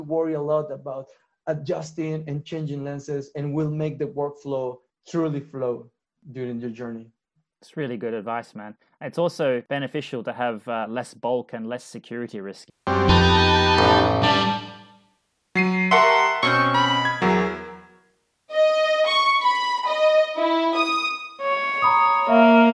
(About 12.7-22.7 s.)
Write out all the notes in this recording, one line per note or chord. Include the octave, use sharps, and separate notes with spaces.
F#2 G3 C4
F2 B3 D#4 G4 A5
A1
G3 D4 A5
F#3 C7 D#7
G4 A#4 E5 F#5 A5 C6 C#6
B2 C4 C#4 C#6 G6
B5
G#6
E2 F#3 E4 G#4 A#4
D#5
C#6
B5
D#5
E4
D#6
C#5
A#5 B5 D#6
A#3 E5 F5 A#5